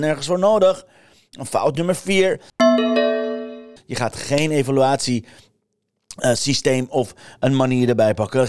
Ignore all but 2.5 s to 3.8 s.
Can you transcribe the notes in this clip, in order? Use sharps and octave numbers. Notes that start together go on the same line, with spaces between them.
B3 E5
A4
A4 D5